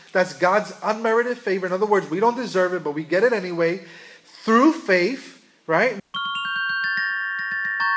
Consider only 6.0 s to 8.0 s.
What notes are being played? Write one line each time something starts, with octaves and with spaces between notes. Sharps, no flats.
C#6 F6 G7
G7
F7
G6
G6
G6
A6
A#6
A#6
A6
A#6
A#5 C#6 G6 A6